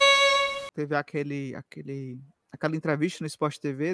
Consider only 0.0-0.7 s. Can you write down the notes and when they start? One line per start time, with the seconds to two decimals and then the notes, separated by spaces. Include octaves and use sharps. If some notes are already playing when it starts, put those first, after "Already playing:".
Already playing: C#5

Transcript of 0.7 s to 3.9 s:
teve aquele, aquele, aquela entrevista no Sport TV,